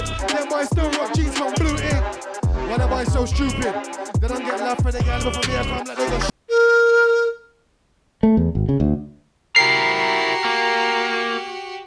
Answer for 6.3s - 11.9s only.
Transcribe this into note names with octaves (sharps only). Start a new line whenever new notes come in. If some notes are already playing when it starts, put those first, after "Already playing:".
A#4
A3
E2
G#1
C#3
D2
E4 F#4 G4 A#4 A#5 C7
A#3